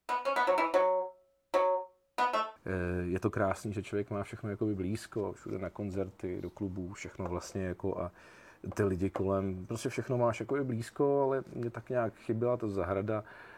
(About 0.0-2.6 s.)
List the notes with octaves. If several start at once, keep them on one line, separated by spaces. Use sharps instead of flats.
B3
C#4
B3
F#3
E3
F#3
F#3
B3
A3